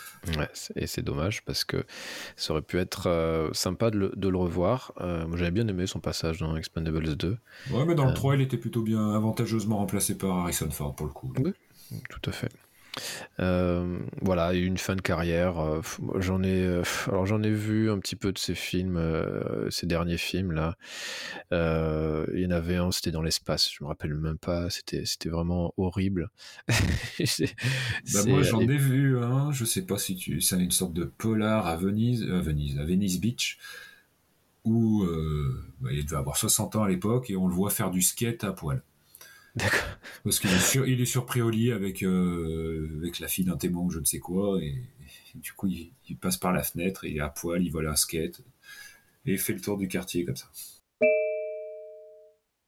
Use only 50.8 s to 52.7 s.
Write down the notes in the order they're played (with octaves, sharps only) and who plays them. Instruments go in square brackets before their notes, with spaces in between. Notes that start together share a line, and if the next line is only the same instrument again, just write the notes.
[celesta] A4 D#5 D7 E7